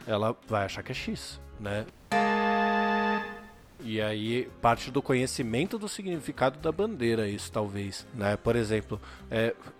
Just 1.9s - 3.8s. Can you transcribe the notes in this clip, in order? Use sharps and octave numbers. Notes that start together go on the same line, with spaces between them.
G#3 A#3 A5